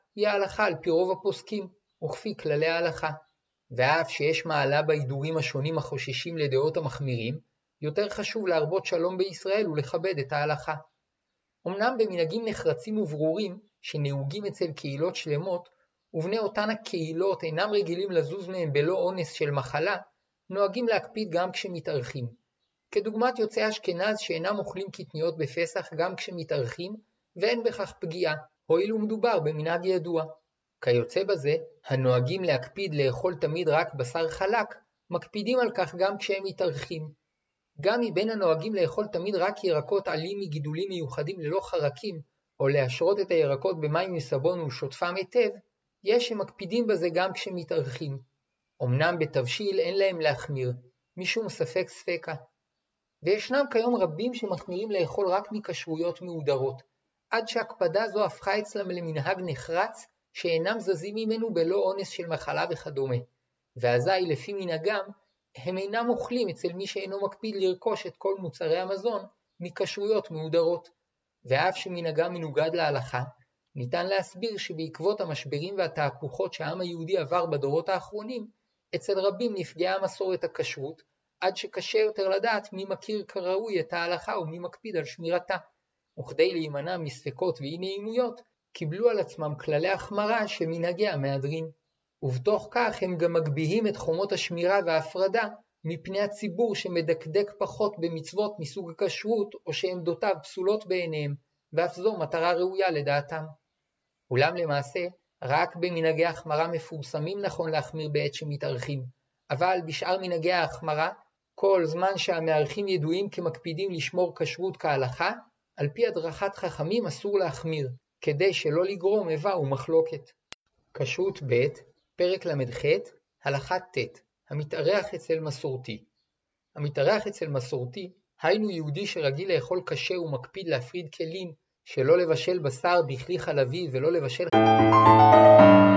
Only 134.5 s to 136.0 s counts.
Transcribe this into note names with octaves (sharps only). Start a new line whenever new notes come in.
A2 G5
G5
A2
C6
A2 A5
F#5
A2 D#5
D#5
G2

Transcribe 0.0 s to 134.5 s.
היא ההלכה על פי רוב הפוסקים, וכפי כללי ההלכה. ואף שיש מעלה בהידורים השונים החוששים לדעות המחמירים, יותר חשוב להרבות שלום בישראל ולכבד את ההלכה. אמנם במנהגים נחרצים וברורים, שנהוגים אצל קהילות שלמות, ובני אותן הקהילות אינם רגילים לזוז מהם בלא אונס של מחלה, נוהגים להקפיד גם כשמתארחים. כדוגמת יוצאי אשכנז שאינם אוכלים קטניות בפסח גם כשמתארחים, ואין בכך פגיעה, הואיל ומדובר במנהג ידוע. כיוצא בזה, הנוהגים להקפיד לאכול תמיד רק בשר חלק, מקפידים על כך גם כשהם מתארחים. גם מבין הנוהגים לאכול תמיד רק ירקות עלים מגידולים מיוחדים ללא חרקים, או להשרות את הירקות במים מסבון ולשוטפם היטב, יש שמקפידים בזה גם כשמתארחים. אמנם בתבשיל אין להם להחמיר, משום ספק ספקה. וישנם כיום רבים שמחמירים לאכול רק מכשרויות מהודרות, עד שהקפדה זו הפכה אצלם למנהג נחרץ, שאינם זזים ממנו בלא אונס של מחלה וכדומה. ואזי לפי מנהגם, הם אינם אוכלים אצל מי שאינו מקפיד לרכוש את כל מוצרי המזון מכשרויות מהודרות. ואף שמנהגם מנוגד להלכה, ניתן להסביר שבעקבות המשברים והתהפוכות שהעם היהודי עבר בדורות האחרונים, אצל רבים נפגעה מסורת הכשרות, עד שקשה יותר לדעת מי מכיר כראוי את ההלכה ומי מקפיד על שמירתה. וכדי להימנע מספקות ואי נעימויות, קיבלו על עצמם כללי החמרה שמנהגי המהדרין. ובתוך כך הם גם מגביהים את חומות השמירה וההפרדה מפני הציבור שמדקדק פחות במצוות מסוג הכשרות או שעמדותיו פסולות בעיניהם, ואף זו מטרה ראויה לדעתם. אולם למעשה, רק במנהגי החמרה מפורסמים נכון להחמיר בעת שמתארחים, אבל בשאר מנהגי ההחמרה, כל זמן שהמארחים ידועים כמקפידים לשמור כשרות כהלכה, על פי הדרכת חכמים אסור להחמיר, כדי שלא לגרום איבה ומחלוקת. כשרות ב', פרק ל"ח, הלכה ט', המתארח אצל מסורתי. המתארח אצל מסורתי, היינו יהודי שרגיל לאכול כשר ומקפיד להפריד כלים, שלא לבשל בשר בכלי חלבי ולא לבשל